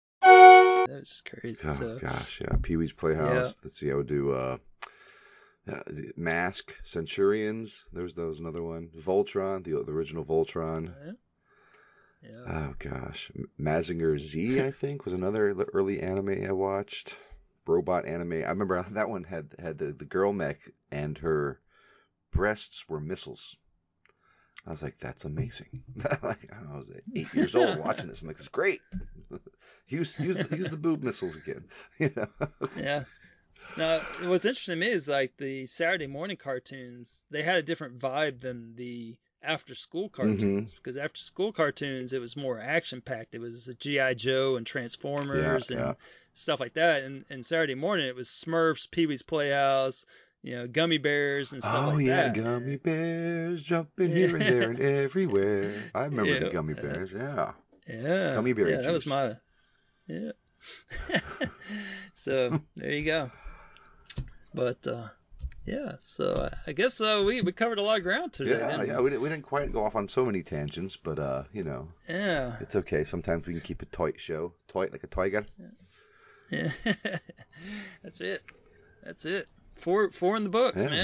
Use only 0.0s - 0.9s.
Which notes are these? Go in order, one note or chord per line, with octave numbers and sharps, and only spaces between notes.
F#4 A#4 F#5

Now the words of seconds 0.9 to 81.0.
That was crazy. Oh so gosh, yeah. Pee Wee's Playhouse. Let's see, I would do uh, uh, Mask, Centurions. There's there was another one. Voltron, the, the original Voltron. yeah. Oh gosh, Mazinger Z, I think, was another early anime I watched. Robot anime. I remember that one had had the, the girl mech and her breasts were missiles. I was like, that's amazing. like, I was eight years old watching this. I'm like, it's great. use use the, use the boob missiles again. You know. yeah. Now, what's interesting to me is like the Saturday morning cartoons. They had a different vibe than the after school cartoons Mm-hmm. because after school cartoons it was more action packed. It was GI Joe and Transformers Yeah, and yeah. stuff like that. And, and Saturday morning it was Smurfs, Pee Wee's Playhouse, you know, Gummy Bears and stuff oh like yeah, that. gummy bears jumping here and there and everywhere. I remember Yeah. the gummy bears. Yeah. Yeah. Gummy berry Yeah, that was my. Yeah. so there you go. But uh, yeah, so I guess uh, we we covered a lot of ground today. Yeah, didn't yeah, we didn't, we didn't quite go off on so many tangents, but uh, you know. Yeah. it's okay. Sometimes we can keep a tight show, tight like a tiger. Yeah. That's it. That's it. Four four in the books, Yeah, man.